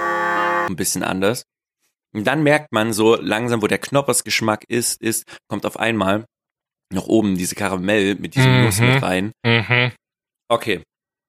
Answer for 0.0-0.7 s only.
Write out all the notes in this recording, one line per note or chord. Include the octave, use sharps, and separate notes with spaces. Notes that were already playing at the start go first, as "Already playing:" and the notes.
Already playing: G#2 F3
D#4